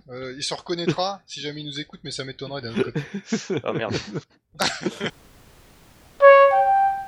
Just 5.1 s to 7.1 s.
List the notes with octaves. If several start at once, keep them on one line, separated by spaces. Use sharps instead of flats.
C#5
G5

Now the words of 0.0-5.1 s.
Euh, il se reconnaîtra, si jamais il nous écoute, mais ça m'étonnerait d'un autre côté. Ah merde.